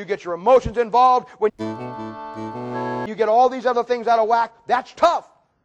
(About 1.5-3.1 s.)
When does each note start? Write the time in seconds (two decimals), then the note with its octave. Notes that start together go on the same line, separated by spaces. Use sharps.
1.59 A2 A3 D4 A4
1.78 B2
1.97 A2
2.35 A2
2.54 B2
2.72 E4 A4 C#5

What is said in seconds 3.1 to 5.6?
you get all these other things out of whack, that's tough.